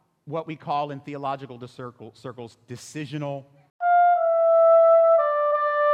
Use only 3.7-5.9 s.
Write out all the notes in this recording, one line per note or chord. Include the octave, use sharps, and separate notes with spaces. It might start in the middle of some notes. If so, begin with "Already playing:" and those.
F5
E5
D5
D5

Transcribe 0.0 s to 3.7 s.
what we call in theological circles decisional